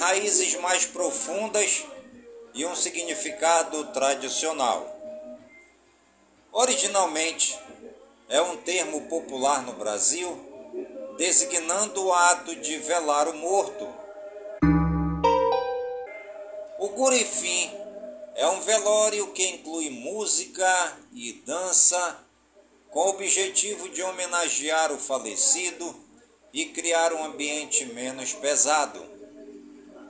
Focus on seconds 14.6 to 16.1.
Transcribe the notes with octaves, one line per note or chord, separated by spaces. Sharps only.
C#2 E3 D4 D#4 D#6
A#4 C5 A#5 B5
B4 G5